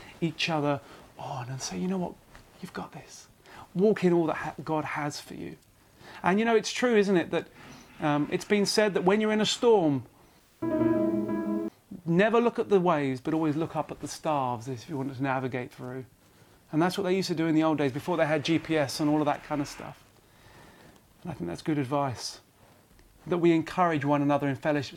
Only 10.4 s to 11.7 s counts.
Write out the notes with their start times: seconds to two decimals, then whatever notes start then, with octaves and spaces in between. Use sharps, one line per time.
10.62 A#2 E4
10.71 D#4
10.79 A#2 E4
10.96 G#3
11.12 G#3
11.28 G#3 E4
11.46 G#3